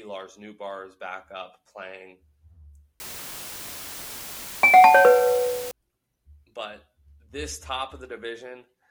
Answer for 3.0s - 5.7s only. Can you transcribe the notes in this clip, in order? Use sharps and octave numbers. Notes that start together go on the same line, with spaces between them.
G#5
F#5
A5
C#5
B4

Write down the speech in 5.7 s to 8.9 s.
But this top of the division